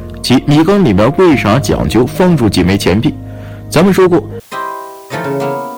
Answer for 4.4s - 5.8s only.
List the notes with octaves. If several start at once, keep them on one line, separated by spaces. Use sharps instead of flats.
E4 G4 C5 D#5 C6
E3 F3 A3 D#4 C#5 D#5
C#3
A#3 B3 E4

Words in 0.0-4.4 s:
其米缸里面为啥讲究放入几枚钱币？咱们说过，